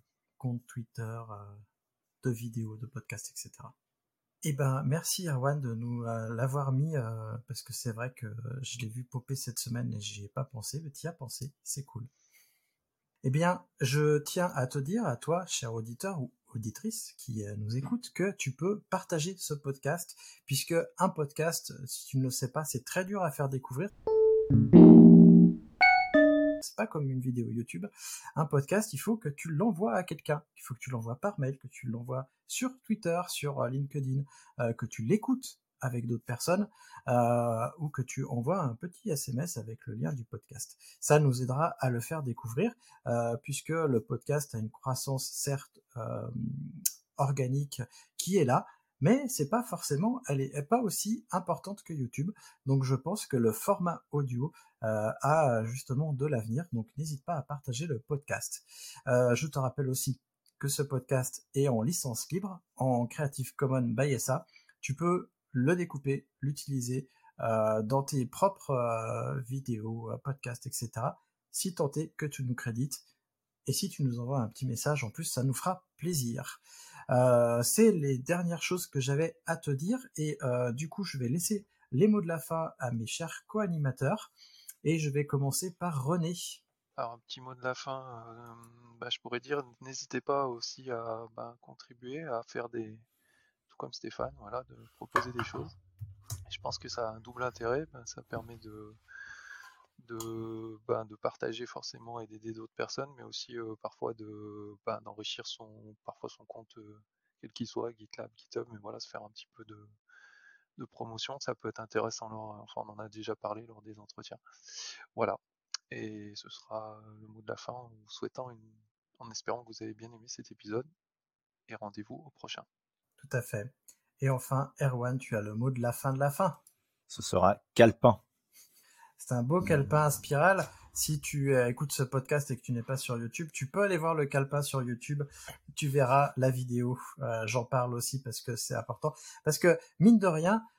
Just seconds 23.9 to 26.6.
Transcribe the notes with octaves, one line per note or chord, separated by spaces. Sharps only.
A4
A2 C#3
F3 A3 A#3 D#4 G4
F#5 G5 C#7
D4 D#5 A6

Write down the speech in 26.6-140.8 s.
C'est pas comme une vidéo YouTube. Un podcast, il faut que tu l'envoies à quelqu'un. Il faut que tu l'envoies par mail, que tu l'envoies sur Twitter, sur LinkedIn, que tu l'écoutes avec d'autres personnes euh, ou que tu envoies un petit SMS avec le lien du podcast. Ça nous aidera à le faire découvrir euh, puisque le podcast a une croissance certes euh, organique qui est là, mais c'est pas forcément, elle est pas aussi importante que YouTube. Donc je pense que le format audio a justement de l'avenir. Donc n'hésite pas à partager le podcast. Je te rappelle aussi que ce podcast est en licence libre, en Creative Commons by SA. Tu peux le découper, l'utiliser euh, dans tes propres vidéos, podcasts, etc. Si tant est que tu nous crédites. Et si tu nous envoies un petit message en plus, ça nous fera plaisir. Euh, c'est les dernières choses que j'avais à te dire et euh, du coup je vais laisser les mots de la fin à mes chers co-animateurs et je vais commencer par René. Alors un petit mot de la fin, euh, bah, je pourrais dire n'hésitez pas aussi à bah, contribuer, à faire des, comme Stéphane, voilà, de proposer des choses. je pense que ça a un double intérêt, bah, ça permet ben, de partager forcément et d'aider d'autres personnes, mais aussi euh, parfois de ben, d'enrichir son parfois son compte euh, quel qu'il soit, GitLab, GitHub, mais voilà, se faire un petit peu de, de promotion, ça peut être intéressant. enfin, on en a déjà parlé lors des entretiens. Voilà. Et ce sera le mot de la fin en espérant que vous avez bien aimé cet épisode. Et rendez-vous au prochain. Tout à fait. Et enfin, Erwan, tu as le mot de la fin de la fin. Ce sera Calpin. C'est un beau calepin à spirale. Si tu euh, écoutes ce podcast et que tu n'es pas sur YouTube, tu peux aller voir le calepin sur YouTube. Tu verras la vidéo. Euh, j'en parle aussi parce que c'est important. Parce que mine de rien,